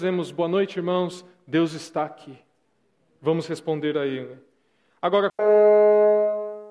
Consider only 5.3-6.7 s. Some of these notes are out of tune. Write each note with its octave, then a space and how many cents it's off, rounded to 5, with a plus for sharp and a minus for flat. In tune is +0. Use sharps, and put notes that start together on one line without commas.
G#3 +20